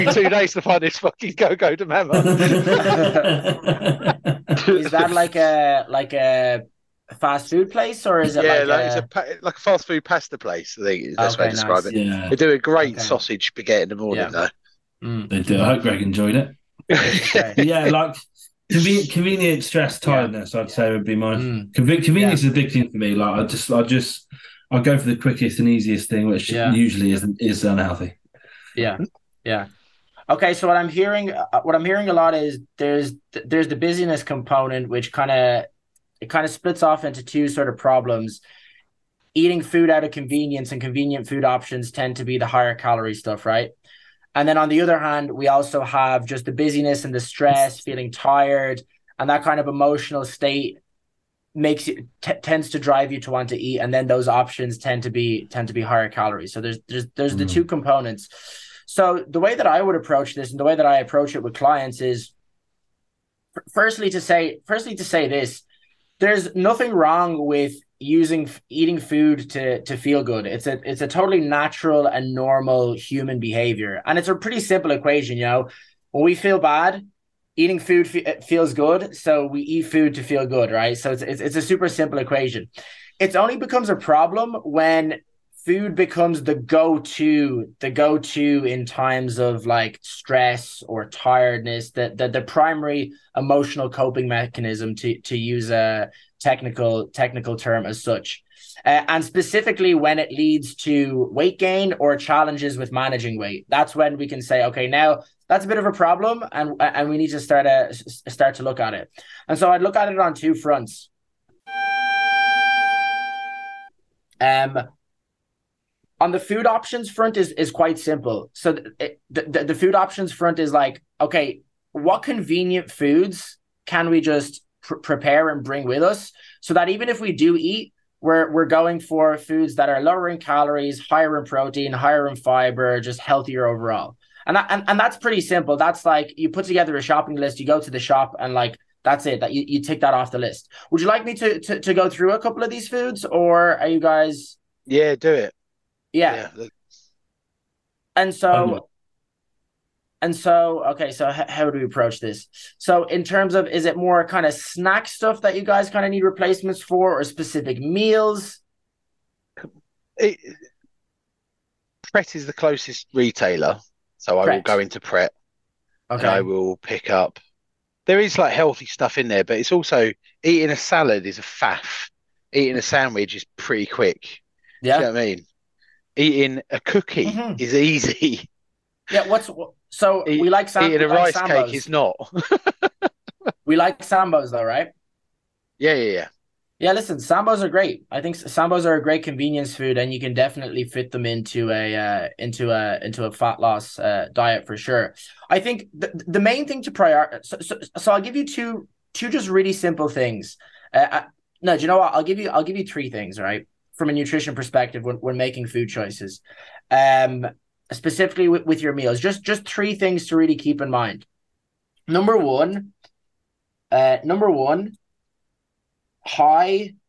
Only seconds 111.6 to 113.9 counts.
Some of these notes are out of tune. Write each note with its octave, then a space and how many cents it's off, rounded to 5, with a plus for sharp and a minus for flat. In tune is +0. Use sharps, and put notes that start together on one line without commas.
G5 +15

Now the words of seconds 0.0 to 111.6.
me two days to find this fucking Coco di Mama." is that like a like a fast food place or is it yeah, like, like, a, it's a like a fast food pasta place. I think is the best way Okay, to describe nice. it. yeah, They do a great Okay. sausage spaghetti in the morning, Yeah. though. Mm, they do. I hope Greg enjoyed it. yeah, like conven- convenient stress, tiredness. I'd say would be my Mm, Conven- convenience is a big thing for me. Like I just, I just, I go for the quickest and easiest thing, which Yeah. usually isn't is unhealthy. yeah yeah okay so what i'm hearing uh, what i'm hearing a lot is there's there's the busyness component which kind of it kind of splits off into two sort of problems eating food out of convenience and convenient food options tend to be the higher calorie stuff right and then on the other hand we also have just the busyness and the stress feeling tired and that kind of emotional state makes you t- tends to drive you to want to eat and then those options tend to be tend to be higher calories. So there's there's there's the Mm. two components. So the way that i would approach this and the way that i approach it with clients is firstly to say firstly to say this there's nothing wrong with using eating food to to feel good. It's a it's a totally natural and normal human behavior. And it's a pretty simple equation you know? When we feel bad eating food it uh, feels good so we eat food to feel good right? So it's, it's, it's a super simple equation. It's only becomes a problem when food becomes the go-to the go-to in times of like stress or tiredness that the, the primary emotional coping mechanism to to use a technical technical term as such. Uh, and specifically when it leads to weight gain or challenges with managing weight. That's when we can say okay now that's a bit of a problem and and we need to start a start to look at it. And so i'd look at it on two fronts.